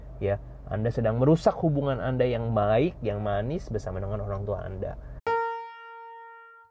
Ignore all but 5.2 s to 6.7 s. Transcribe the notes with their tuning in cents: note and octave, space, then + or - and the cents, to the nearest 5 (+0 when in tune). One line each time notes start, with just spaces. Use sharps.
A#4 -25